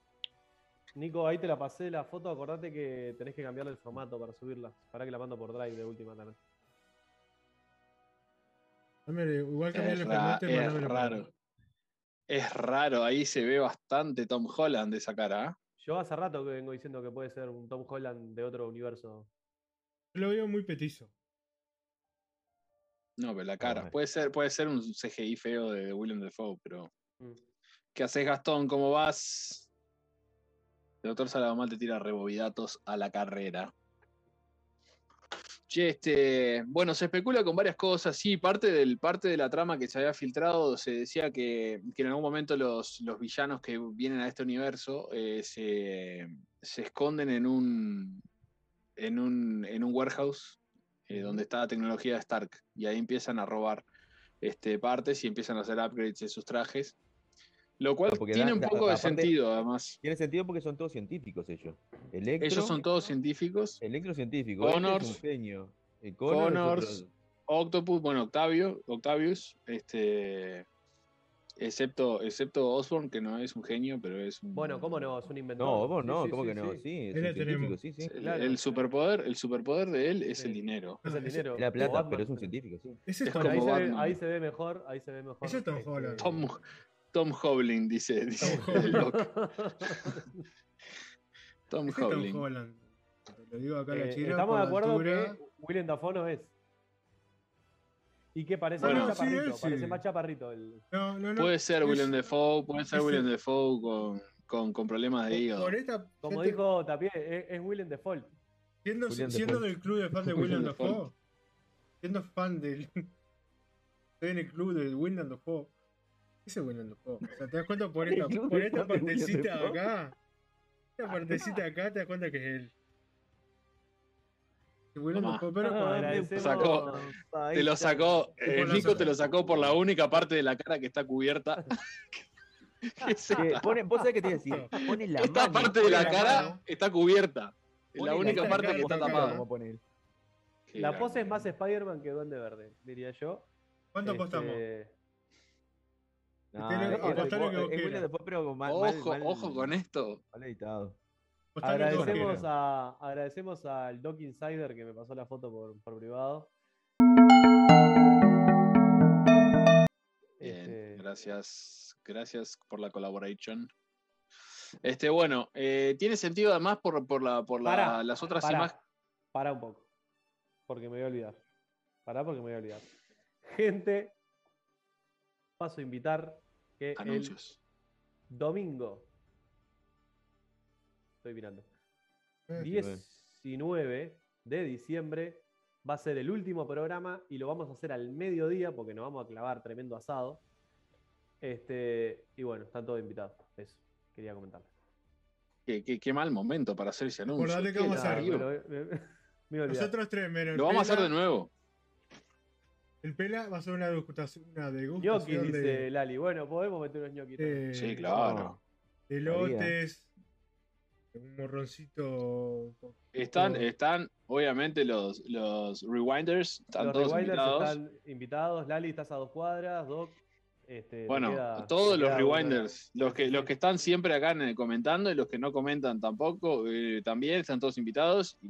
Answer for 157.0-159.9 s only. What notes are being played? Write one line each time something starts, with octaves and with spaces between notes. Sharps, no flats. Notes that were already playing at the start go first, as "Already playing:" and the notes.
Already playing: B3
B3
G5
B3
E3 F#5
B3
G#3
G#3
B3
E3
B3 E5
E3
E5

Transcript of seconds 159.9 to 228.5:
Bien, Este, gracias, gracias por la colaboración. Este, bueno, eh, tiene sentido además por, por, la, por la- Pará, las otras imágenes. Pará un poco. Porque me voy a olvidar. Pará porque me voy a olvidar. Gente, paso a invitar que Anuncios. el domingo. Estoy mirando. Eh, 19 de diciembre va a ser el último programa y lo vamos a hacer al mediodía porque nos vamos a clavar tremendo asado. Este, y bueno, están todos invitados. Eso, quería comentarles. Qué, qué- qué mal momento para hacer ese anuncio. Acordate que vamos a hacer. eh, Me. Nosotros tres menos. Lo vamos a hacer de nuevo. El Pela va a ser una degustación, una degustación dice de, Lali. Bueno, podemos meter unos también. de- Sí, claro. elotes, un morroncito. Están, están, obviamente, los, los rewinders, están Los todos rewinders invitados. están invitados. Lali, estás a dos cuadras. Doc, este, te Bueno, queda- todos los rewinders, una- los que, los que están siempre acá en el comentando y los que no comentan tampoco, eh, también están todos invitados y